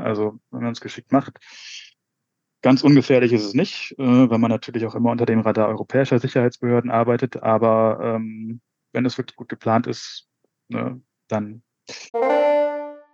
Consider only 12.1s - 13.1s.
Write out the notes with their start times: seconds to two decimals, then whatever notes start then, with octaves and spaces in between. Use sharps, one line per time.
12.14 A#3
12.22 C4
12.29 D4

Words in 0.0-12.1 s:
Also wenn man es geschickt macht. Ganz ungefährlich ist es nicht, äh, weil man natürlich auch immer unter dem Radar europäischer Sicherheitsbehörden arbeitet. Aber ähm, wenn es wirklich gut geplant ist, ne, dann